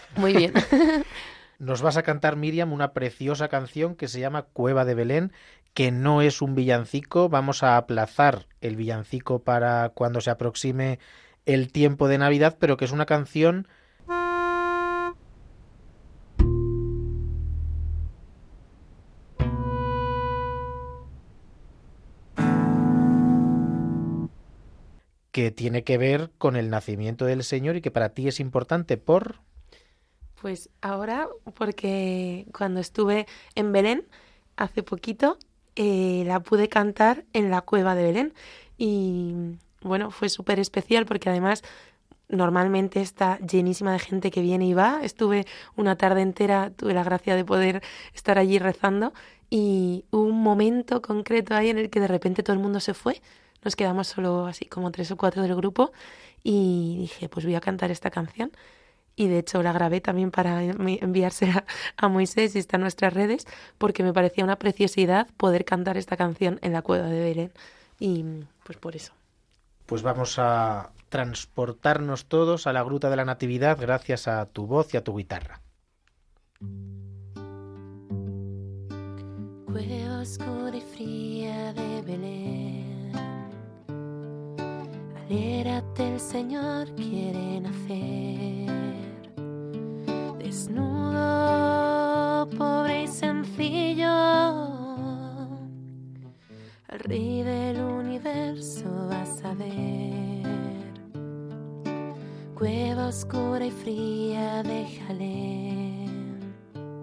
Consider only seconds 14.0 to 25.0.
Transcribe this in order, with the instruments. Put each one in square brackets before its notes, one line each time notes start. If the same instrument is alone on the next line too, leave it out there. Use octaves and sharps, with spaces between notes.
[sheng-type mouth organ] F4
[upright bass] D#1 F4
[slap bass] C#2 B2 A#3 [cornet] B4
[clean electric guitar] E2 A2 D3 [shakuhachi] B3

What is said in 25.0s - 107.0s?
que tiene que ver con el nacimiento del Señor y que para ti es importante por... Pues ahora, porque cuando estuve en Belén hace poquito, eh, la pude cantar en la cueva de Belén y bueno, fue súper especial porque además normalmente está llenísima de gente que viene y va. Estuve una tarde entera, tuve la gracia de poder estar allí rezando y hubo un momento concreto ahí en el que de repente todo el mundo se fue nos quedamos solo así como tres o cuatro del grupo y dije, pues voy a cantar esta canción. Y de hecho la grabé también para enviársela a Moisés y está en nuestras redes porque me parecía una preciosidad poder cantar esta canción en la cueva de Belén. Y pues por eso. Pues vamos a transportarnos todos a la Gruta de la Natividad gracias a tu voz y a tu guitarra. Cueva oscura y fría de Belén Mírate, el Señor quiere nacer. Desnudo, pobre y sencillo, al rey del universo vas a ver. Cueva oscura y fría, déjale